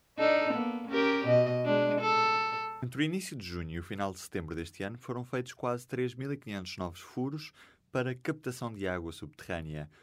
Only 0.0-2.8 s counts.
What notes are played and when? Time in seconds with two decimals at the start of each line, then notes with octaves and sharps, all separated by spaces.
0.17 D4 D#4 A4
0.53 A#3 B3
0.90 C#4 G4 A#4
1.26 B2 D#5
1.65 G#3 D4
2.01 A4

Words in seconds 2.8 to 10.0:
Entre o início de junho e o final de setembro deste ano foram feitos quase 3.500 novos furos para captação de água subterrânea.